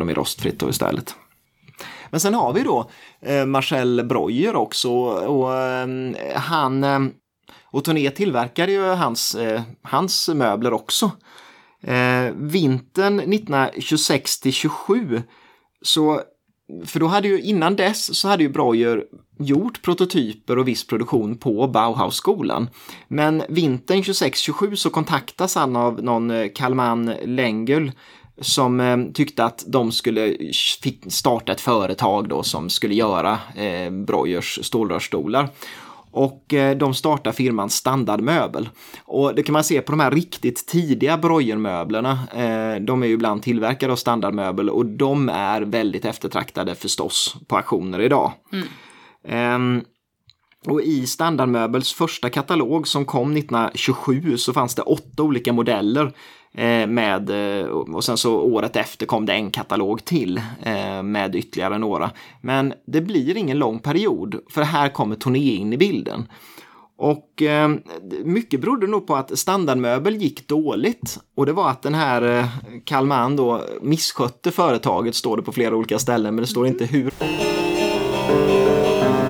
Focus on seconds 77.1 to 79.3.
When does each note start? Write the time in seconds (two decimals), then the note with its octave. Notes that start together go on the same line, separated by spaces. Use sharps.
77.21 D#3 F3
77.38 G#3 D4 F4
77.56 F3
77.75 G#3 D4 F4
77.94 C2
78.12 C3 G3
78.29 C2 D3
78.48 C3 G3
78.65 G#2 D3
78.84 D#3 G3
79.01 G#2 C3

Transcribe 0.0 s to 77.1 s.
dem i rostfritt då istället. Men sen har vi då eh, Marcel Breuer också och eh, han eh, och Torné tillverkade ju hans, eh, hans möbler också. Eh, vintern 1926 till 27 så för då hade ju innan dess så hade ju Breuer gjort prototyper och viss produktion på Bauhausskolan. Men vintern 26-27 så kontaktas han av någon eh, Kalman Lengel som eh, tyckte att de skulle starta ett företag då som skulle göra eh, Breuers stålrörsstolar. Och eh, de startar firman Standardmöbel. Och det kan man se på de här riktigt tidiga Breuer-möblerna. Eh, de är ju ibland tillverkade av Standardmöbel och de är väldigt eftertraktade förstås på auktioner idag. Ehm, och i Standardmöbels första katalog som kom 1927 så fanns det åtta olika modeller Eh, med eh, och sen så året efter kom det en katalog till eh, med ytterligare några. Men det blir ingen lång period för här kommer turné in i bilden. Och eh, mycket berodde nog på att standardmöbel gick dåligt. Och det var att den här eh, Kalman då misskötte företaget, står det på flera olika ställen, men det står inte hur